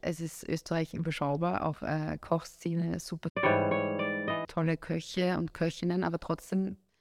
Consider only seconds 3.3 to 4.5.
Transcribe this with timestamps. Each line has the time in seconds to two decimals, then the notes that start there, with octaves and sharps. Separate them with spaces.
3.36 D5
3.43 G#2 E3 G3 C#5
3.71 C#5
3.99 D5
4.28 E3 D#5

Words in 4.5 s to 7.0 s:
tolle Köche und Köchinnen, aber trotzdem,